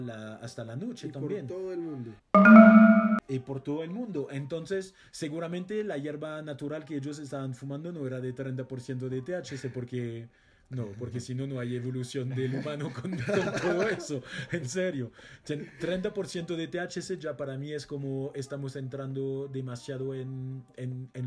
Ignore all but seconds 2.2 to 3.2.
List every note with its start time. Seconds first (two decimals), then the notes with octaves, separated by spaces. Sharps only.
2.35 G3
2.45 A3
2.56 G#3